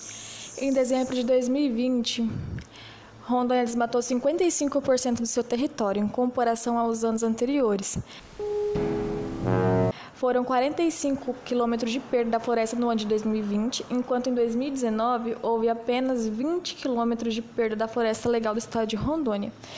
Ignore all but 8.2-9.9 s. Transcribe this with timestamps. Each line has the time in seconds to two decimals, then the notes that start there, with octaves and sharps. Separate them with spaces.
8.39 G#4
8.75 D1 C2 E3
9.43 F#2 A#2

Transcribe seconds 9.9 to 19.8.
Foram 45 quilômetros de perda da floresta no ano de 2020, enquanto em 2019 houve apenas 20 quilômetros de perda da floresta legal do estado de Rondônia.